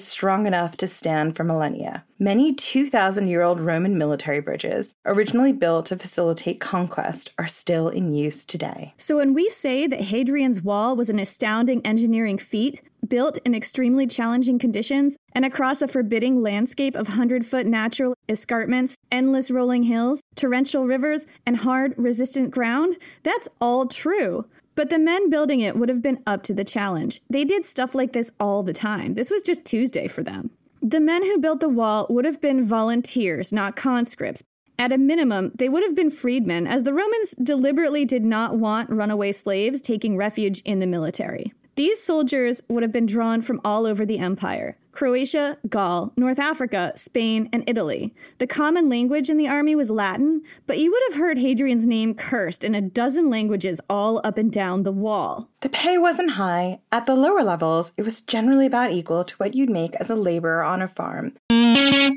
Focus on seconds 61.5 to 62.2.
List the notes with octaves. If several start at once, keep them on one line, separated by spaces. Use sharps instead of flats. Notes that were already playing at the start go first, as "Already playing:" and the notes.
Already playing: A#3
C#4
C#4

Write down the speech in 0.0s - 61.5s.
strong enough to stand for millennia. Many 2,000 year old Roman military bridges, originally built to facilitate conquest, are still in use today. So, when we say that Hadrian's Wall was an astounding engineering feat, built in extremely challenging conditions and across a forbidding landscape of 100 foot natural escarpments, endless rolling hills, torrential rivers, and hard, resistant ground, that's all true. But the men building it would have been up to the challenge. They did stuff like this all the time. This was just Tuesday for them. The men who built the wall would have been volunteers, not conscripts. At a minimum, they would have been freedmen, as the Romans deliberately did not want runaway slaves taking refuge in the military. These soldiers would have been drawn from all over the empire Croatia, Gaul, North Africa, Spain, and Italy. The common language in the army was Latin, but you would have heard Hadrian's name cursed in a dozen languages all up and down the wall. The pay wasn't high. At the lower levels, it was generally about equal to what you'd make as a laborer on a farm,